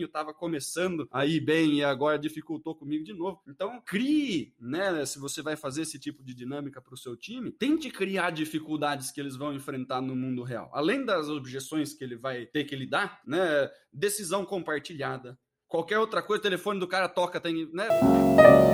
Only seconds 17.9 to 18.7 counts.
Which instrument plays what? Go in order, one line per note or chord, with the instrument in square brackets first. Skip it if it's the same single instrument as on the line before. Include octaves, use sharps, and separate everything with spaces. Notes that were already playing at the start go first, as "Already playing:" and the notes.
Already playing: [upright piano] E5
[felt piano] C#2 C#3 F#3 A#3
[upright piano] D#5
[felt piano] C#2 C#3 F#3 A#3 [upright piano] D5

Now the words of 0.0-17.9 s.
Eu tava começando aí bem e agora dificultou comigo de novo. Então, crie, né? Se você vai fazer esse tipo de dinâmica para o seu time, tente criar dificuldades que eles vão enfrentar no mundo mundo real. Além das objeções que ele vai ter que lidar, né? Decisão compartilhada, Qualquer outra coisa, o telefone do cara toca, tem, né?